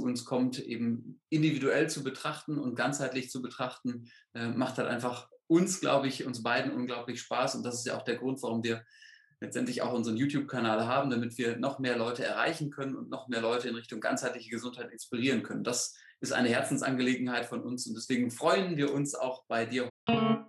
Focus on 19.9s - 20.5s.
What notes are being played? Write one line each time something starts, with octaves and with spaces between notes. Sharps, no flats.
C#3 A3 A#3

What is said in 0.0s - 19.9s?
uns kommt, eben individuell zu betrachten und ganzheitlich zu betrachten, äh, macht halt einfach uns, glaube ich, uns beiden unglaublich Spaß. Und das ist ja auch der Grund, warum wir letztendlich auch unseren YouTube-Kanal haben, damit wir noch mehr Leute erreichen können und noch mehr Leute in Richtung ganzheitliche Gesundheit inspirieren können. Das ist eine Herzensangelegenheit von uns und deswegen freuen wir uns auch bei dir